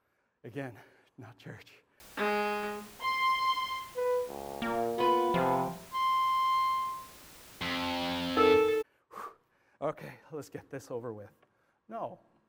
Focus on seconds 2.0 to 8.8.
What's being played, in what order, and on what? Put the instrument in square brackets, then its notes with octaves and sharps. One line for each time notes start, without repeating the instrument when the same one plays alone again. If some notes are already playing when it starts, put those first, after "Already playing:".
[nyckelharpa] G#3
[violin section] C6
[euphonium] B4
C#2
[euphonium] A#2 [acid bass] A#3
[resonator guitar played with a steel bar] B3 B4 [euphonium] F4
[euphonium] C3 [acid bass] F3
[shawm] C6
[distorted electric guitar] F2
[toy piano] D#4 A#4 G#5 [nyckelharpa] A4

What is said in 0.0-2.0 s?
again, not church?